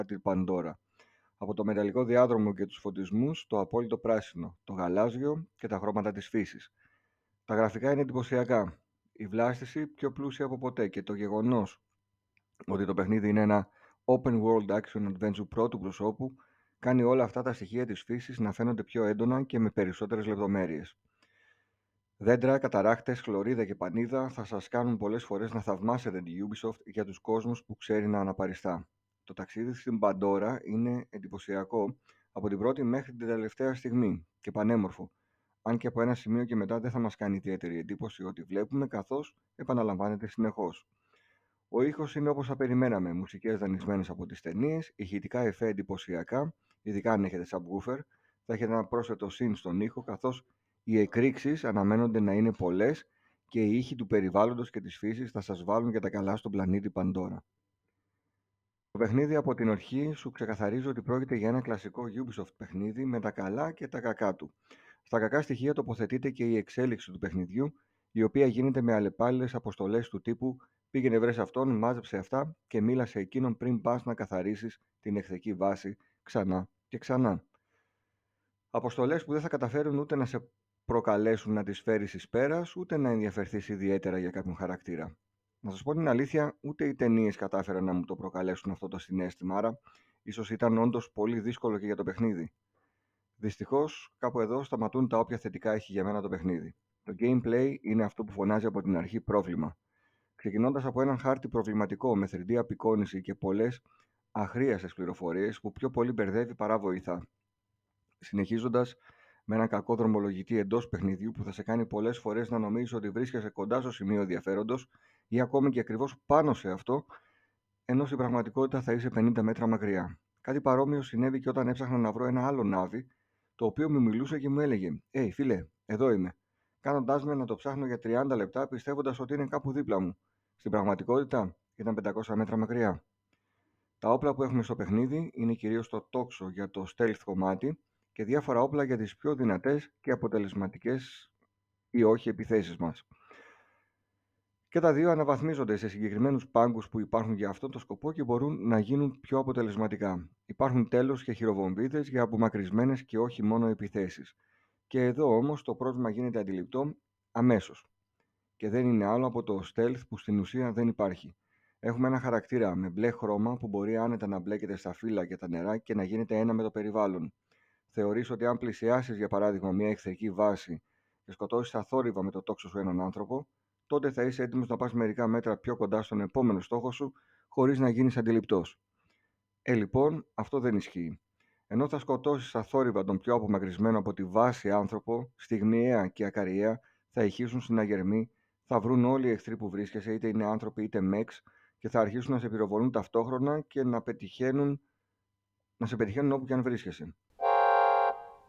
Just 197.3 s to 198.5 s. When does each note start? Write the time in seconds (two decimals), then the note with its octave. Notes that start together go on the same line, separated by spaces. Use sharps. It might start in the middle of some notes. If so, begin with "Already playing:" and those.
197.42 G#4 A#4 C5 C#5 F5 G5